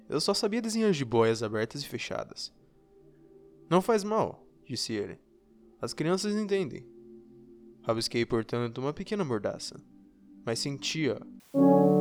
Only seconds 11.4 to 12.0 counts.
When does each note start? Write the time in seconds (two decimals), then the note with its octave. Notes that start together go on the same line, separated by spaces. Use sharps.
11.55 D3 F#3 C#4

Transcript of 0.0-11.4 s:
Eu só sabia desenhar jiboias abertas e fechadas. Não faz mal, disse ele. As crianças entendem. Rabisquei, portanto, uma pequena mordaça, mas sentia,